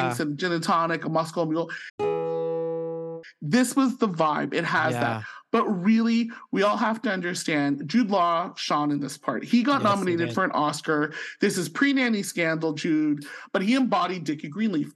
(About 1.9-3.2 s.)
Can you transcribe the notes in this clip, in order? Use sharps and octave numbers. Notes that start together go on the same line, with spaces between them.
E3 G#4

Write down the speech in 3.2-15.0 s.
This was the vibe. It has Yeah. that. But really, we all have to understand Jude Law shone in this part. He got Yes, nominated did. for an Oscar. This is pre nanny scandal, Jude, but he embodied Dickie Greenleaf.